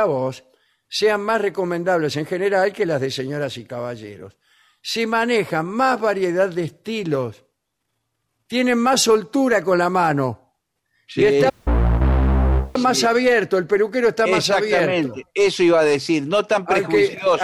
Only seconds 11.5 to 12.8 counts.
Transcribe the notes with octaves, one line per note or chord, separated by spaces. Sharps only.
A#1
C2